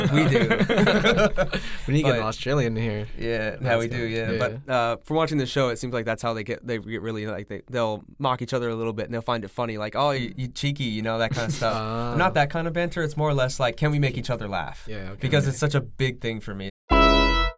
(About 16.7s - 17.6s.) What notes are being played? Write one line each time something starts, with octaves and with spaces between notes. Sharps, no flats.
F1 C#2 E4 A#4 B4 E5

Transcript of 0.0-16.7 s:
We do. We need to get an Australian here. Yeah, yeah, we do. good. Yeah, Yeah. but uh, from watching the show, it seems like that's how they get. They get really like they they'll mock each other a little bit, and they'll find it funny, like, "Oh, you, you cheeky," you know, that kind of stuff. Ah. Not that kind of banter. It's more or less like, "Can we make each other laugh?" Yeah. Okay. because it's such a big thing for me.